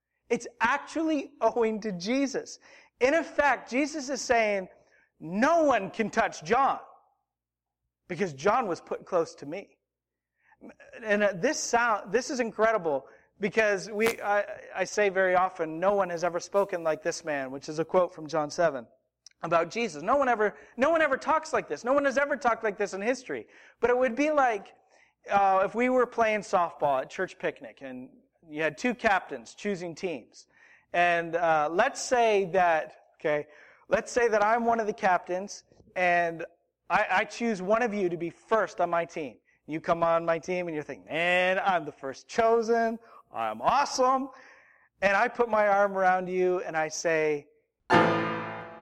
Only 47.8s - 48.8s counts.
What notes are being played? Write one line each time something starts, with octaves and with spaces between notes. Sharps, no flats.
A1 A2 F3 F5 A5 F6